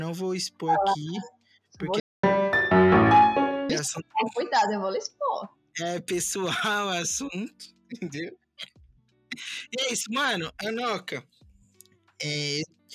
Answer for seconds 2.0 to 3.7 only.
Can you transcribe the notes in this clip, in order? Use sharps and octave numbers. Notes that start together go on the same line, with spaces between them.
G3
A6
F#2
A1
G#5
C#4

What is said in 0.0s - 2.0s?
não vou expor aqui, porque